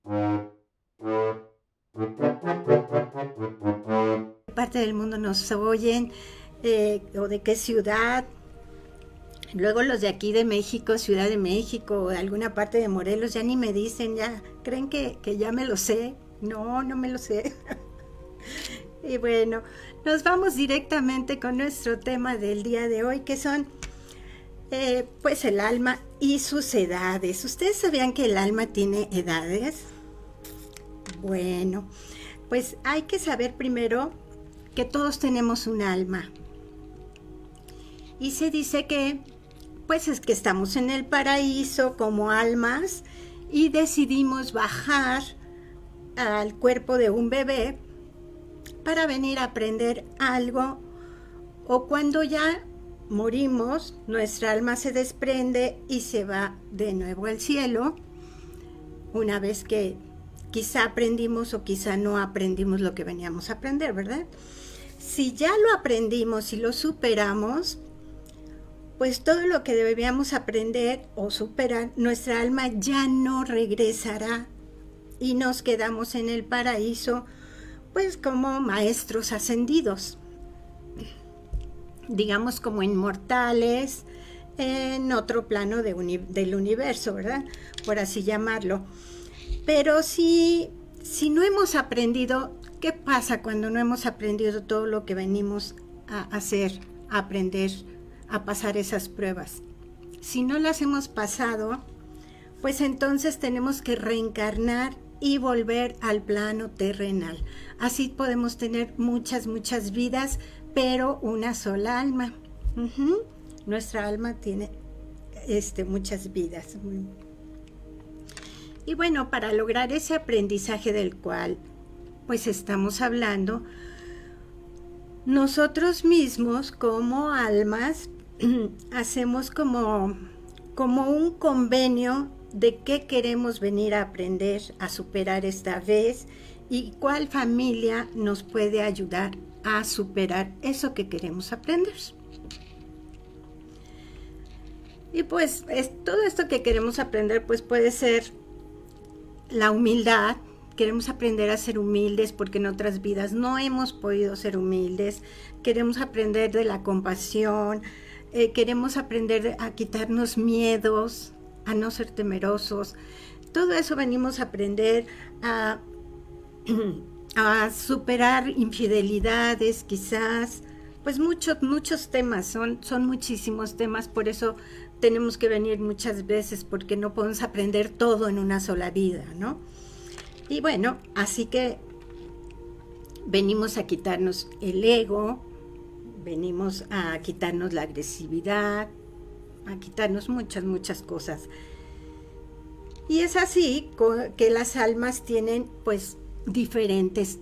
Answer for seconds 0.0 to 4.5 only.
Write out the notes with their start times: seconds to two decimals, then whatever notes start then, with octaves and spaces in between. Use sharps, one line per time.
0.07 G#2
1.02 A2
1.97 A2
2.19 B2 D3
2.44 C#3 F3
2.67 B2 D3
2.90 B2 D3
3.14 C#3
3.38 A2
3.62 G#2
3.86 A2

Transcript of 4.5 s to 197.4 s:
parte del mundo nos oyen eh, o de qué ciudad. Luego los de aquí de México, Ciudad de México o de alguna parte de Morelos ya ni me dicen, ya creen que, que ya me lo sé. No, no me lo sé. y bueno, nos vamos directamente con nuestro tema del día de hoy, que son eh, pues el alma y sus edades. ¿Ustedes sabían que el alma tiene edades? Bueno, pues hay que saber primero que todos tenemos un alma. Y se dice que pues es que estamos en el paraíso como almas y decidimos bajar al cuerpo de un bebé para venir a aprender algo o cuando ya morimos, nuestra alma se desprende y se va de nuevo al cielo, una vez que quizá aprendimos o quizá no aprendimos lo que veníamos a aprender, ¿verdad? Si ya lo aprendimos y lo superamos, pues todo lo que debíamos aprender o superar, nuestra alma ya no regresará y nos quedamos en el paraíso, pues como maestros ascendidos, digamos como inmortales en otro plano del universo, ¿verdad? Por así llamarlo. Pero si, si no hemos aprendido, ¿qué pasa cuando no hemos aprendido todo lo que venimos a hacer, a aprender, a pasar esas pruebas? Si no las hemos pasado, pues entonces tenemos que reencarnar y volver al plano terrenal. Así podemos tener muchas, muchas vidas, pero una sola alma. Nuestra alma tiene este, muchas vidas. Y bueno, para lograr ese aprendizaje del cual pues estamos hablando, nosotros mismos como almas hacemos como, como un convenio de qué queremos venir a aprender, a superar esta vez y cuál familia nos puede ayudar a superar eso que queremos aprender. Y pues todo esto que queremos aprender pues puede ser la humildad, queremos aprender a ser humildes porque en otras vidas no hemos podido ser humildes, queremos aprender de la compasión, eh, queremos aprender a quitarnos miedos, a no ser temerosos. Todo eso venimos a aprender a, a superar infidelidades, quizás, pues muchos, muchos temas, son, son muchísimos temas, por eso tenemos que venir muchas veces, porque no podemos aprender todo en una sola vida, ¿no? Y bueno, así que venimos a quitarnos el ego, venimos a quitarnos la agresividad, a quitarnos muchas, muchas cosas. Y es así que las almas tienen pues diferentes